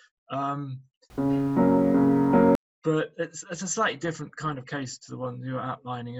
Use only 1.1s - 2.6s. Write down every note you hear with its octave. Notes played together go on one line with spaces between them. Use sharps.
C#3
F#3 A#3 C#4
C#3
F#3 A#3 C#4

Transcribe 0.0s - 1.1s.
Um,